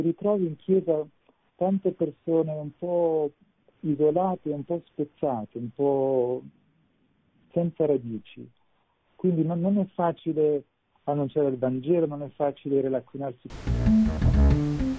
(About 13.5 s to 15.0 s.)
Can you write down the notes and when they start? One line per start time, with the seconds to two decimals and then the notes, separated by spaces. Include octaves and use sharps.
13.67 A#1
13.86 A3
14.05 D#2
14.22 D#1
14.33 C#2
14.50 D3
14.79 C4